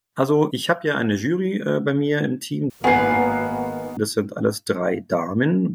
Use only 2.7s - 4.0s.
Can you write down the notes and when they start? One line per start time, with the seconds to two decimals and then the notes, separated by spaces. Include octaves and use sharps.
2.84 G#1 D#3 A#3 B3 B4 G#5 C7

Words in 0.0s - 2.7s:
Also ich habe ja eine Jury äh, bei mir im Team.